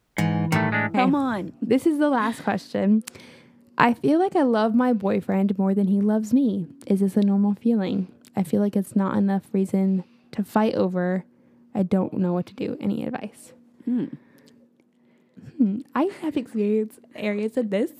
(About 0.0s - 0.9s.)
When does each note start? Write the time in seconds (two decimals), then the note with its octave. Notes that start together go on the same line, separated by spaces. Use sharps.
0.18 G#2 E3
0.52 A2 D#3 G3 A3
0.72 G#3 D4